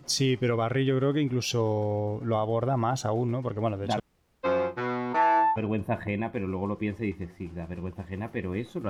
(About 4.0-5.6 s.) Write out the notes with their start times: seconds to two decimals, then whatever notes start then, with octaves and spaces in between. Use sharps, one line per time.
4.44 F#2 F3 C5
4.77 B2
5.14 E3 A5